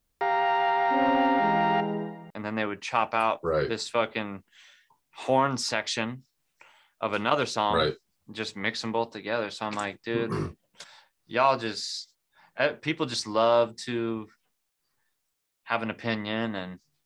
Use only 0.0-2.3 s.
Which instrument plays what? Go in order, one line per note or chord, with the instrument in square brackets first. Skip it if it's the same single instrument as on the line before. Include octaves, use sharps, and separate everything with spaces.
[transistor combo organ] G4 F5 A#5
[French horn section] C4 C#4
E3 G#3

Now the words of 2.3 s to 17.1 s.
And then they would chop out Right. this fucking horn section of another song right just mix them both together. So I'm like, dude, y'all just eh, people just love to have an opinion and